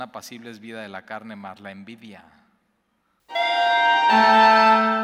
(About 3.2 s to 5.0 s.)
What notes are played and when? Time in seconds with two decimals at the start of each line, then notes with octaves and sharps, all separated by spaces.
3.35 F5 G5 A#5
4.10 A3 A5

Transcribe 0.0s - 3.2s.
apacible es vida de la carne, más la envidia